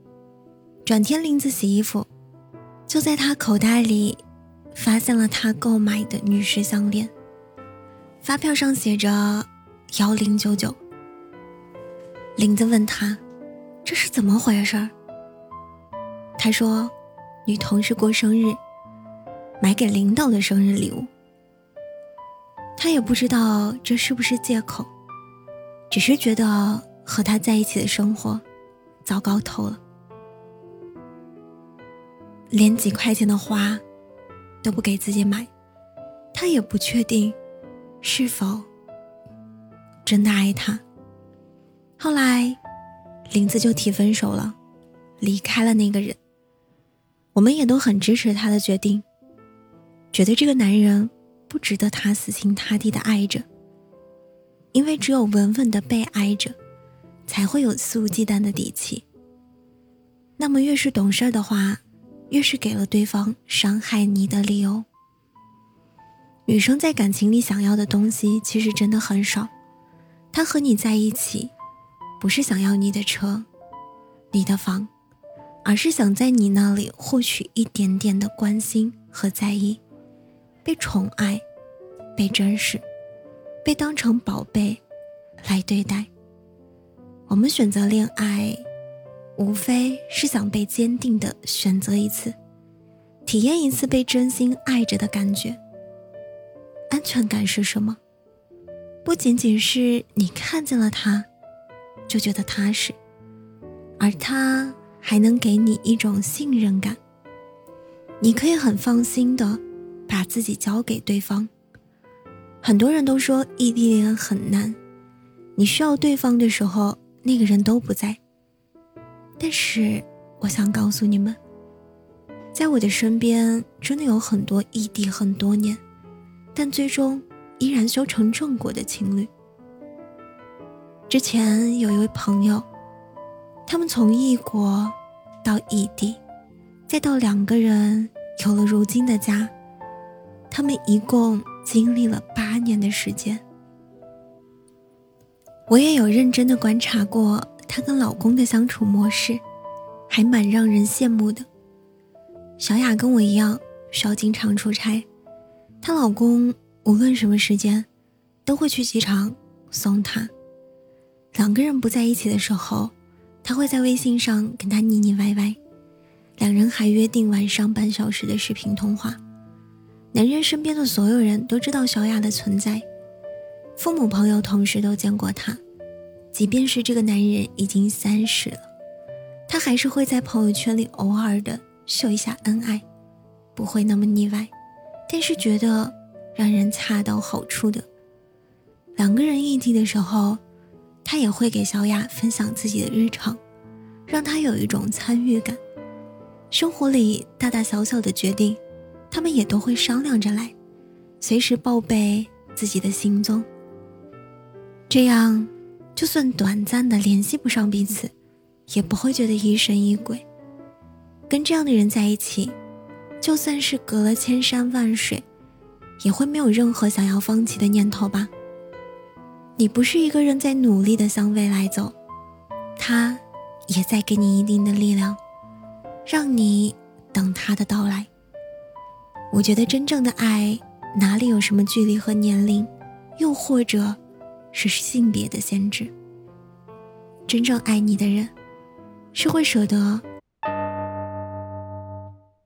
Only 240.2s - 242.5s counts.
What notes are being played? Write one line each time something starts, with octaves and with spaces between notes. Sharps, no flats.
G2 D#5 A5